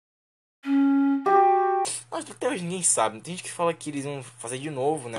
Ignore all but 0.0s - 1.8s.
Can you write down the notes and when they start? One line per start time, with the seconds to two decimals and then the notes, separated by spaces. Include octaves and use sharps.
0.64 C#4
1.26 F#4 G4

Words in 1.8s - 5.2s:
Mas até hoje ninguém sabe. Tem gente que fala que eles vão fazer de novo, né?